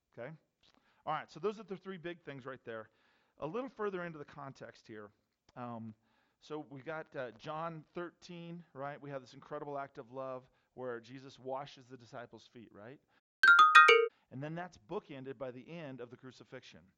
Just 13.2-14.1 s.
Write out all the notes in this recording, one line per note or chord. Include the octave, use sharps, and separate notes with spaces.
F6 G6
D#6
D#6 F6 G6 A#6 D#7
A4 A#4 C#7 D7